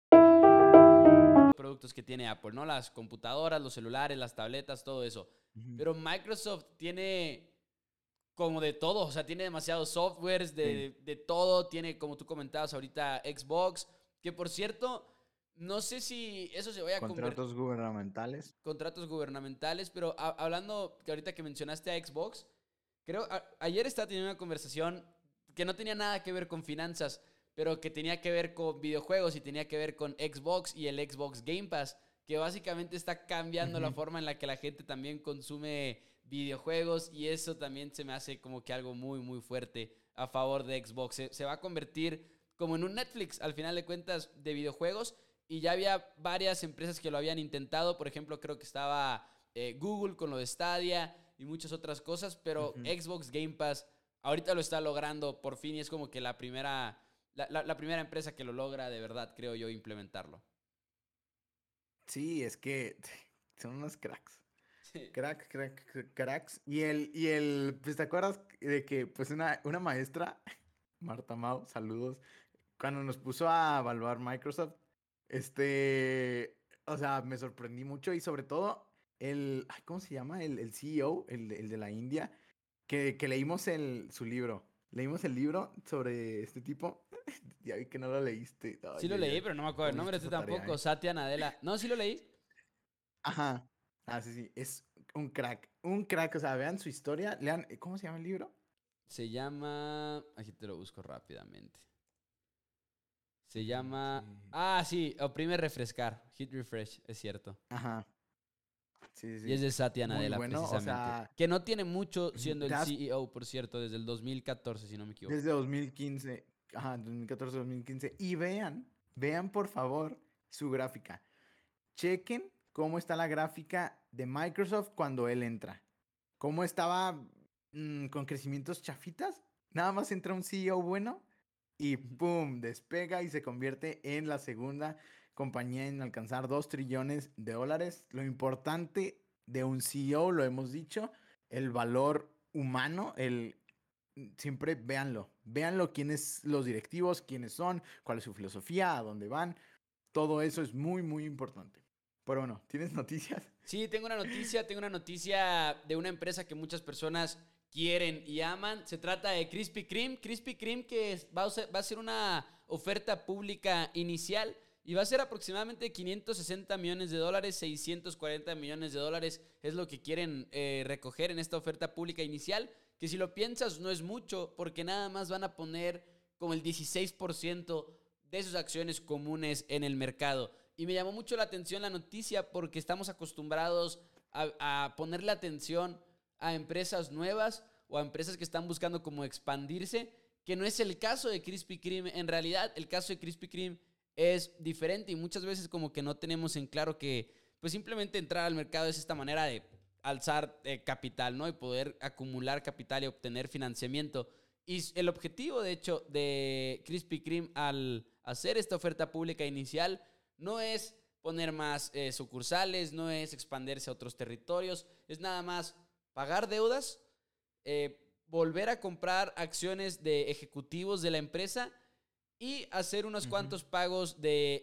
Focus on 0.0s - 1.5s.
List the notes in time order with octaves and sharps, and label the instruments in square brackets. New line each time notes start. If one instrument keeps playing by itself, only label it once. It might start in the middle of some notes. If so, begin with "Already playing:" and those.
[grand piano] E4
G4
G4
E4
D#4
C#4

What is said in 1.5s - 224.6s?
productos que tiene Apple, ¿no? Las computadoras, los celulares, las tabletas, todo eso. Pero Microsoft tiene como de todo. O sea, tiene demasiados softwares de, de, todo. Tiene, como tú comentabas ahorita, Xbox. Que por cierto, no sé si eso se vaya a Contratos gubernamentales. Contratos gubernamentales. Pero hablando que ahorita que mencionaste a Xbox Creo, ayer estaba teniendo una conversación que no tenía nada que ver con finanzas, pero que tenía que ver con videojuegos y tenía que ver con Xbox y el Xbox Game Pass, que básicamente está cambiando la forma en la que la gente también consume videojuegos y eso también se me hace como que algo muy, muy fuerte a favor de Xbox. Se, va a convertir como en un Netflix, al final de cuentas, de videojuegos y ya había varias empresas que lo habían intentado, por ejemplo, creo que estaba eh, Google con lo de Stadia y muchas otras cosas, pero Xbox Game Pass ahorita lo está logrando por fin y es como que la primera, la, primera empresa que lo logra de verdad, creo yo, implementarlo. Sí, es que son unos cracks. Crack, crack, cracks. Y el, y el, pues te acuerdas de que pues una, una maestra, Marta Mau, saludos, cuando nos puso a evaluar Microsoft, este, o sea, me sorprendí mucho y sobre todo el, ¿cómo se llama? El, el CEO, el, el, de la India, que, que leímos el, su libro. Leímos el libro sobre este tipo. ya vi que no lo leíste. sí lo leí, pero no me acuerdo el nombre. Este tampoco. ¿eh? Satya Nadella. No, sí lo leí. Ajá. Ah, sí, sí. Es un crack. Un crack. O sea, vean su historia. Lean. ¿Cómo se llama el libro? Se llama. Aquí te lo busco rápidamente. Se llama. Ah, sí. Oprime refrescar. Hit refresh. Es cierto. Ajá. Y es de Satya Nadella, precisamente. que no tiene mucho siendo el CEO, por cierto, desde el 2014, si no me equivoco. Desde 2015. Ajá, 2014-2015. Y vean, vean por favor su gráfica. Chequen cómo está la gráfica de Microsoft cuando él entra. Cómo estaba mm, con crecimientos chafitas. Nada más entra un CEO bueno y ¡pum! despega y se convierte en la segunda compañía en alcanzar 2 trillones de dólares. Lo importante de un CEO, lo hemos dicho, el valor humano, el siempre véanlo. Véanlo quiénes los directivos, quiénes son, cuál es su filosofía, a dónde van. Todo eso es muy, muy importante. Pero bueno, ¿tienes noticias? Sí, tengo una noticia. Tengo una noticia de una empresa que muchas personas quieren y aman. Se trata de Krispy Kreme. Krispy Kreme que va a ser una oferta pública inicial y va a ser aproximadamente 560 millones de dólares, 640 millones de dólares es lo que quieren eh, recoger en esta oferta pública inicial, que si lo piensas no es mucho, porque nada más van a poner como el 16% de sus acciones comunes en el mercado. Y me llamó mucho la atención la noticia porque estamos acostumbrados a, a ponerle atención a empresas nuevas o a empresas que están buscando como expandirse, que no es el caso de Krispy Kreme. En realidad, el caso de Krispy Kreme es diferente y muchas veces como que no tenemos en claro que pues simplemente entrar al mercado es esta manera de alzar eh, capital, ¿no? Y poder acumular capital y obtener financiamiento. Y el objetivo, de hecho, de Krispy Kreme al hacer esta oferta pública inicial no es poner más eh, sucursales, no es expandirse a otros territorios, es nada más pagar deudas, eh, volver a comprar acciones de ejecutivos de la empresa y hacer unos cuantos pagos de